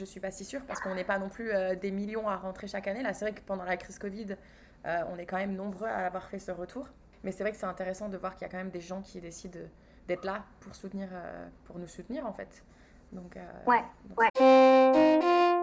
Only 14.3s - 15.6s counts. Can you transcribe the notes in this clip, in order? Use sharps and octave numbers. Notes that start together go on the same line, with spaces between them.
C4
D#4
F4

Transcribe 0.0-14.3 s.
Je suis pas si sûre parce qu'on n'est pas non plus euh, des millions à rentrer chaque année. Là, c'est vrai que pendant la crise Covid, on est quand même nombreux à avoir fait ce retour. Mais c'est vrai que c'est intéressant de voir qu'il y a quand même des gens qui décident de- d'être là pour, soutenir, pour nous soutenir en fait. Donc, euh, Ouais, donc ouais.